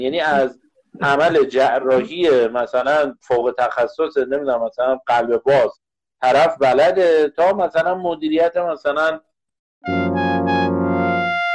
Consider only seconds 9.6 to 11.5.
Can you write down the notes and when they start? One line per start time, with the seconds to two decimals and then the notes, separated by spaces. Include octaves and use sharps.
9.84 F#2 F3 A#3 C#4 F5
10.15 G#5
10.46 G#5
10.77 F5